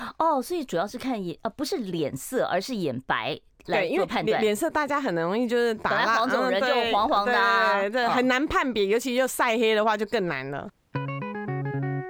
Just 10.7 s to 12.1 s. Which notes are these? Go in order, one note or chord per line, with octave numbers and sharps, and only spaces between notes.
C#3 B4
C#5
G#3 B4
G#4
C#3 F#4
G#4
C#3
F#4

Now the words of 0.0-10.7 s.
哦，所以主要是看眼，呃，不是脸色，而是眼白。对，因为脸脸色大家很容易就是打蜡，黄种人就黄黄的，啊，对，很难判别，尤其又晒黑的话就更难了。